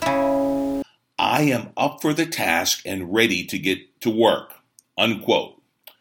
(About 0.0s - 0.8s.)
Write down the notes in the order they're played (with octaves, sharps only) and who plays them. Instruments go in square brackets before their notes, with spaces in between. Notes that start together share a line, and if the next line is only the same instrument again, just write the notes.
[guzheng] C#3 E4